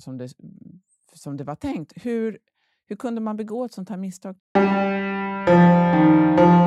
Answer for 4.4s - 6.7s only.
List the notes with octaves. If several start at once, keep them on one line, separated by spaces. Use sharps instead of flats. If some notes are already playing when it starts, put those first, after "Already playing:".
G3
F3
D#3
F3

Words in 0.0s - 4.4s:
som det, som det var tänkt. Hur, hur kunde man begå ett sånt här misstag,